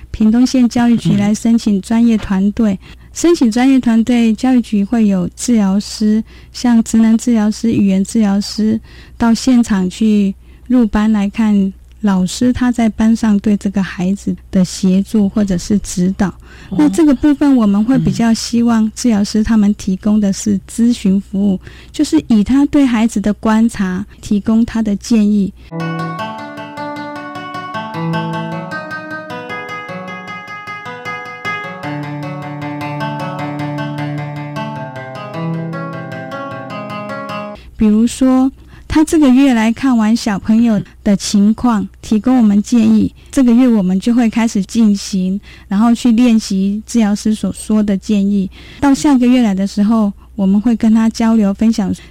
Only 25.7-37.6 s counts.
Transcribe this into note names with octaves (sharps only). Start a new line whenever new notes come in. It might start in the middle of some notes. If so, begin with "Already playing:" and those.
Already playing: E3 D4
F#4
F#4
A3
D4
A3
D4
D4
F#4
F#4
F#4
A3
E3
A3
A3
F#3
D#4
D#4
D#4
B3
G#4
G#4
F#3
G#4
G#4
G#4
G#4
B3
G#4
G#4
G#4
F#3
D3
D3
F#3
D3
D3
D3
A3
F#3
D3
D3
A3
D3
D3
D3
A3
C3
C3
G#3
E3
C3
C#4
C3
C3
C#4
C3
G#3
G#3
C#4
G#3